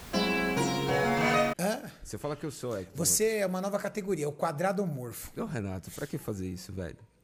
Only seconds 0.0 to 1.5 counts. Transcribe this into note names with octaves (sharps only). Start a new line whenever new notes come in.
F#3 G#3 C4 E4
C#3 F4 A#4
B2 F#3 G#5
A#3 F5
D#3 B3
D#5